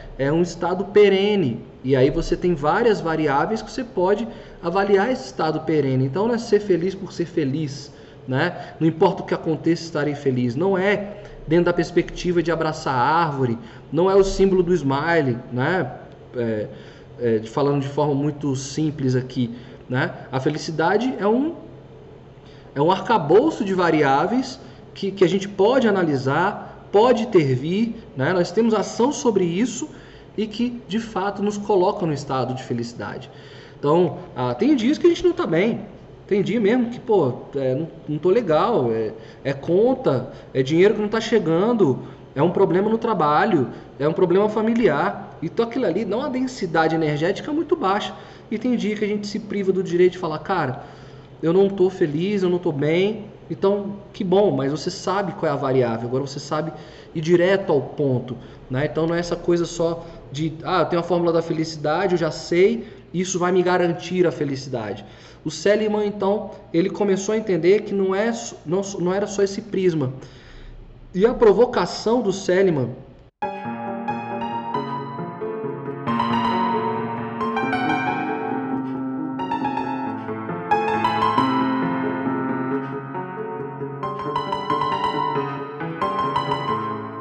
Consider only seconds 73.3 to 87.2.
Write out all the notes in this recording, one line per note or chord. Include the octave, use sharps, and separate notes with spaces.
G3 G#5
A#2
G3
A#2 G#5
G3
A#5
A#2
C#3 B5
C#3
F3
A3
C#3
C#3
A#2 C6
B5
A#2 A#5
B5
F#3
A3
A#2
A#2
A3 C6
G5
C3
F#5
D#3 G5
F#3 G#5
A3
C3
C3
C3
D#3
F#3 A#5
A5
C3 G#5
A5
C3
A2
A2
F3
A3 G#5
A5
A2
B5
A2
C6
C3 B5
C3
F3
G#3
C3
C3
C#3
C#3
F#3
A3
C#3
C#3
G3 C6
C6
D3
B5
G3
B5
D3 C6
B5
G3 A#5
B5
D3
C#3
C#3
E3
G3 C6
C6
C#3
B5
C#3 B5
A2 C6
A2